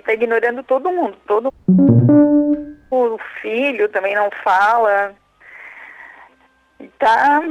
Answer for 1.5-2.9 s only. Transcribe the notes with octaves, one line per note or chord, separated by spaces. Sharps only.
F#3
C#4
A#2
B2
D4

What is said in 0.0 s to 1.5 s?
está ignorando todo mundo, todo